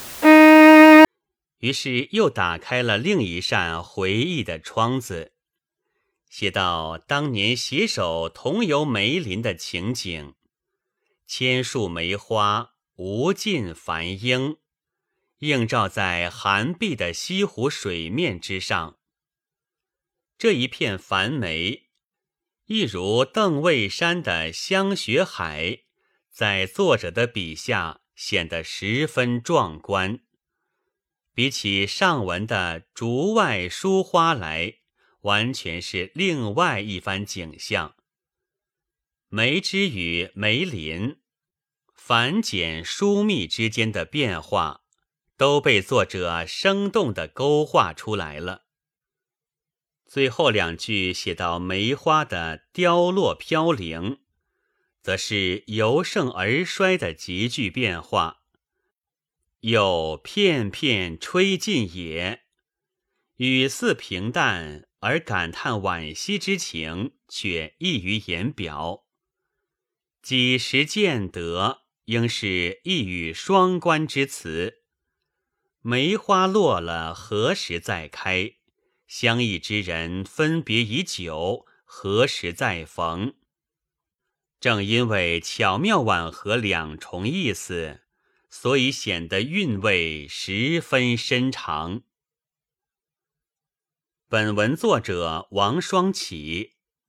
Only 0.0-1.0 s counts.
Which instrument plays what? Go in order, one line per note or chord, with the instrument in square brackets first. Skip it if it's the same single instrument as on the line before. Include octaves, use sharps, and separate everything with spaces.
[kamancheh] D#4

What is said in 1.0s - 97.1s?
于是又打开了另一扇回忆的窗子，写到当年携手同游梅林的情景，千树梅花无尽繁英，映照在寒碧的西湖水面之上。这一片繁梅，一如邓尉山的香雪海，在作者的笔下显得十分壮观。比起上文的竹外疏花来，完全是另外一番景象。梅之与梅林繁简疏密之间的变化，都被作者生动地勾画出来了。最后两句写到梅花的凋落飘零，则是由盛而衰的急剧变化。有片片吹尽也，语似平淡，而感叹惋惜之情却溢于言表。几时见得，应是一语双关之词。梅花落了，何时再开？相忆之人分别已久，何时再逢？正因为巧妙吻合两重意思，所以显得韵味十分深长。本文作者王双起，